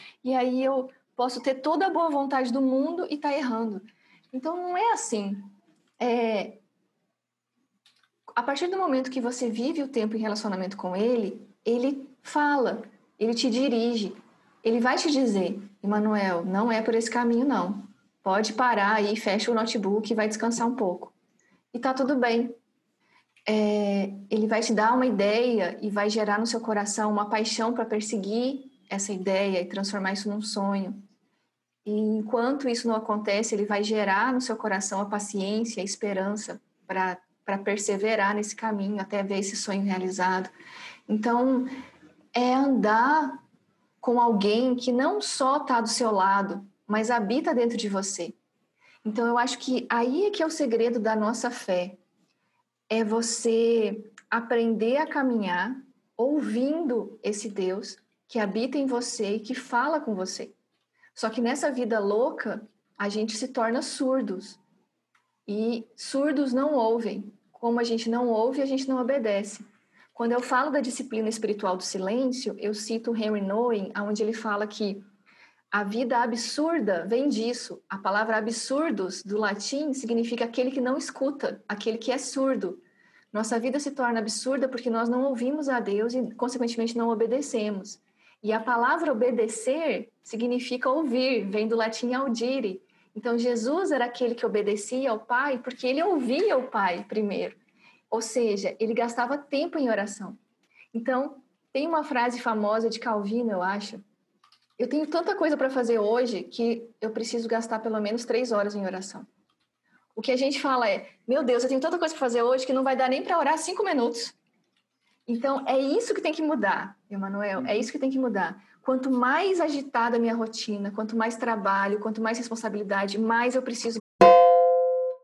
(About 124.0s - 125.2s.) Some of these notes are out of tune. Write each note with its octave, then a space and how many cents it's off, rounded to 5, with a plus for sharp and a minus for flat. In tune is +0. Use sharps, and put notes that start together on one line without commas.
C5 -35 F5 +0